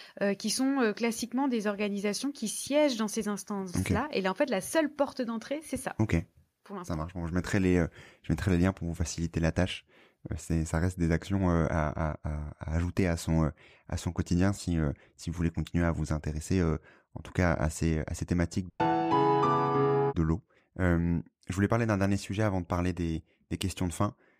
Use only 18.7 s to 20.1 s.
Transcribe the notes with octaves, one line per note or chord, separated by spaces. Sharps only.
E3 F#5 A5
C#3 G#5 B5
B3 B5 D6
C#3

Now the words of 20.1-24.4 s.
de l'eau. je voulais parler d'un dernier sujet avant de parler des, des questions de fin.